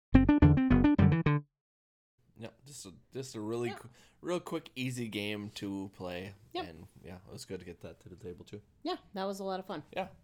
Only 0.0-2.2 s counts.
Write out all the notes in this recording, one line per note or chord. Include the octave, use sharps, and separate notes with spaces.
F#1 C4
D4
E2 D3 D4
C4
F#1 B3
D4
F#2 D3 G3
E3
D3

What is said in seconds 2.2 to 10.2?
Yep. Just a just a really qu- real quick, easy game to play. Yep. And yeah, it was good to get that to the table too. Yeah, that was a lot of fun. Yeah.